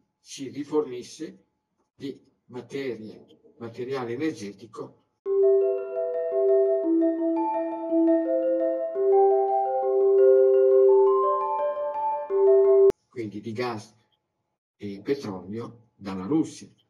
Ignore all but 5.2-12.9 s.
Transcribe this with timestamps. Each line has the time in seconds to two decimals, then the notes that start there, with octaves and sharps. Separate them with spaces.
5.26 G4
5.43 E5
5.61 B4
5.78 B4
5.96 E5
6.14 E5
6.32 G4
6.49 E5
6.66 E5
6.84 E4
7.01 E5
7.18 E4
7.36 A5
7.54 E5
7.72 E5
7.90 E4
8.07 E5
8.25 C5
8.42 C5
8.60 E5
8.77 E5
8.95 G4
9.12 G5
9.31 E5
9.48 G5
9.65 C5
9.83 G4
10.01 G4
10.18 C5
10.36 G4
10.54 C5
10.71 G4
10.88 A5
11.07 C6
11.23 D5
11.41 A5
11.59 D5
11.76 D5
11.94 A5
12.12 D5
12.30 G4
12.47 E5
12.65 G4